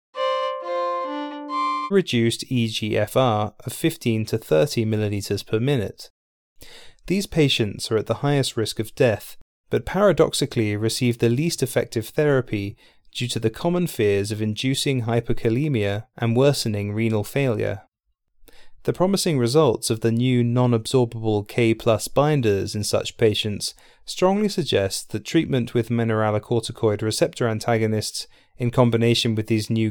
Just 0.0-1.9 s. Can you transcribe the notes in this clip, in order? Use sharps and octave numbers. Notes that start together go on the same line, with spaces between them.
C5 D5
F4 C5
D4
C6 D6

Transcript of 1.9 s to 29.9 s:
reduced EGFR of 15 to 30 milliliters per minute. These patients are at the highest risk of death, but paradoxically receive the least effective therapy due to the common fears of inducing hyperkalemia and worsening renal failure. The promising results of the new non absorbable K plus binders in such patients strongly suggest that treatment with mineralocorticoid receptor antagonists in combination with these new